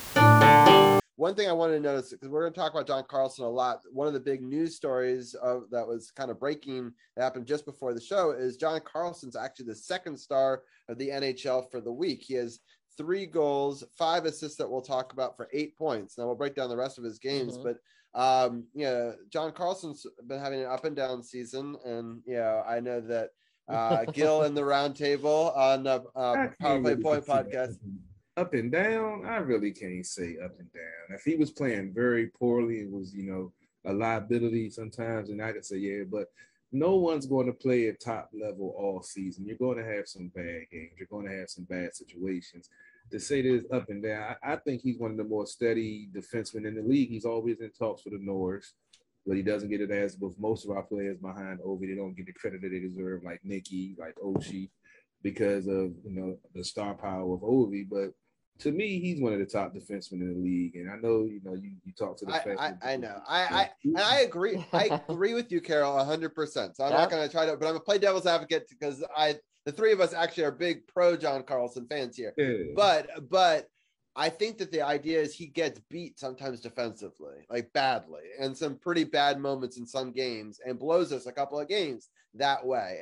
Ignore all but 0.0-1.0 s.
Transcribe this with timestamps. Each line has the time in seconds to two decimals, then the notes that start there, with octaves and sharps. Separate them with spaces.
0.15 A2 D4
0.41 D3
0.53 A#2
0.66 G3